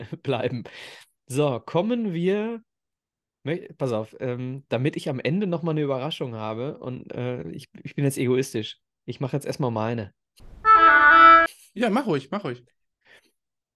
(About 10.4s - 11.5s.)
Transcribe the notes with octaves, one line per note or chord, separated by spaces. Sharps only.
A4
E4
D4
D4
E4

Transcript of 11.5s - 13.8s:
Ja, mach ruhig, mach ruhig.